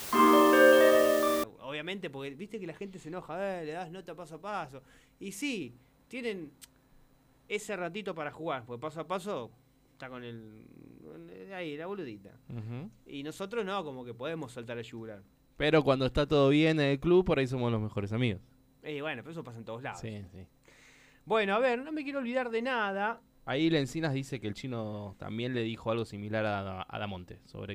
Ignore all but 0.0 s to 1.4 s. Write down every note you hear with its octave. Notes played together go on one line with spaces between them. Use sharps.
A#3 D#4 G4 C6
D5
C5
D5
D#5
D5
D6